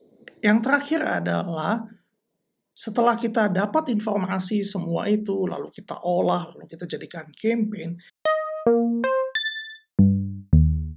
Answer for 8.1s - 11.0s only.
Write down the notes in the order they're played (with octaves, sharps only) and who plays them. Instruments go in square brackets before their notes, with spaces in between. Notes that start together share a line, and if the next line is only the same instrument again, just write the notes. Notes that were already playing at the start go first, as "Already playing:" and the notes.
[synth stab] D#5
A#3
C5
A6
G2
D#2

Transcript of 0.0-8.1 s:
Yang terakhir adalah setelah kita dapat informasi semua itu, lalu kita olah, lalu kita jadikan campaign,